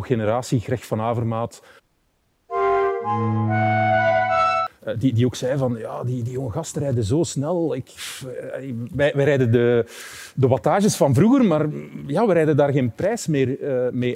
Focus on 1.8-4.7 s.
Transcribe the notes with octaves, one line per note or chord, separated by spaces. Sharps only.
G4 A#4 F5 C6
A2 G#5 C6
E5 F#5
B5
E6